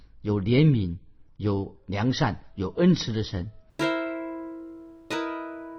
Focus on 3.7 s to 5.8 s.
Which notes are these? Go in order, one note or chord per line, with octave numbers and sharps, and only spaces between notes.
E4 A#4 C5 E5
E4 A#4 B4 D#5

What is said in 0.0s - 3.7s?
有怜悯、有良善、有恩慈的神，